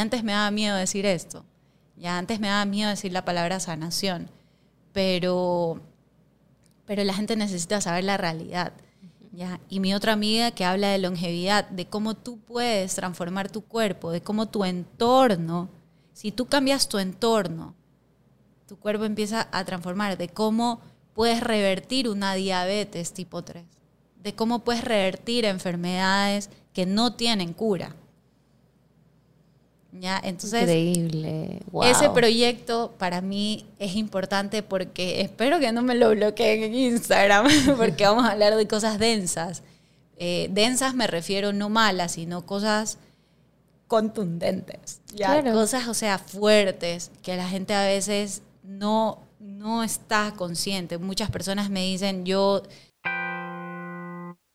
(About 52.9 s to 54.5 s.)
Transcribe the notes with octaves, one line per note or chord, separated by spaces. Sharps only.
F3 B4 G5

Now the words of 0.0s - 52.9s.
antes me daba miedo decir esto, ya antes me daba miedo decir la palabra sanación, pero, pero la gente necesita saber la realidad. ¿ya? Y mi otra amiga que habla de longevidad, de cómo tú puedes transformar tu cuerpo, de cómo tu entorno, si tú cambias tu entorno, tu cuerpo empieza a transformar, de cómo puedes revertir una diabetes tipo 3, de cómo puedes revertir enfermedades que no tienen cura. ¿Ya? Entonces, Increíble. ese proyecto para mí es importante porque espero que no me lo bloqueen en Instagram, porque vamos a hablar de cosas densas. Eh, densas me refiero no malas, sino cosas contundentes. ¿ya? Cosas, o sea, fuertes, que la gente a veces no, no está consciente. Muchas personas me dicen, yo